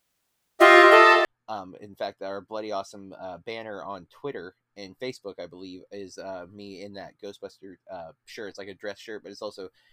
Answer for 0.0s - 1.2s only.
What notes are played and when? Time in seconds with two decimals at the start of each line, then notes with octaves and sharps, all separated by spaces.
0.60 F4 G4 D#5 E5
0.91 A4 D#5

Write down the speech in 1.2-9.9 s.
Um, in fact, our bloody awesome uh, banner on Twitter and Facebook, I believe, is uh, me in that Ghostbuster uh, shirt. It's like a dress shirt, but it's also